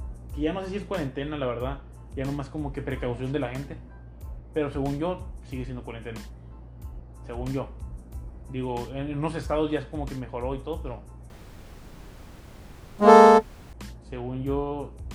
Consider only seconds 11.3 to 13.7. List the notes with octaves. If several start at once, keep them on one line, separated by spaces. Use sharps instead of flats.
G#3 A#3 A4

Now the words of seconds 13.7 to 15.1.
según yo,